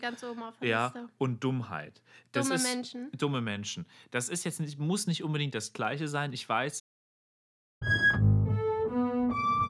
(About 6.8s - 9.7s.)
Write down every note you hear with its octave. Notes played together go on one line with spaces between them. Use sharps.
G#6
G#1
A4
B3
D6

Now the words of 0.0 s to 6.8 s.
ganz oben auf der ja, Liste. und Dummheit. Das Dumme ist, Menschen. Dumme Menschen. Das ist jetzt nicht, muss nicht unbedingt das Gleiche sein. Ich weiß,